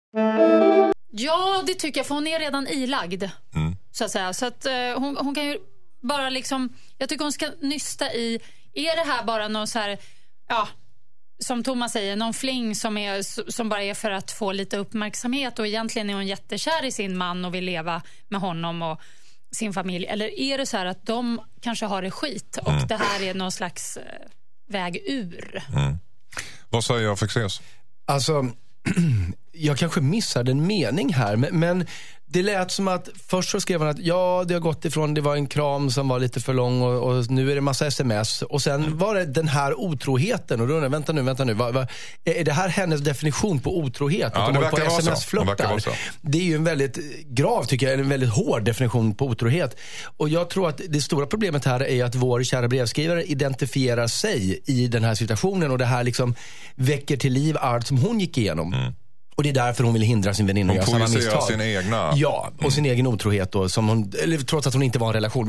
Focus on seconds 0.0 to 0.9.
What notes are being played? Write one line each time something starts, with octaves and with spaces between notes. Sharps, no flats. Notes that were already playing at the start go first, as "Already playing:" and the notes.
A3
E4
G4
G4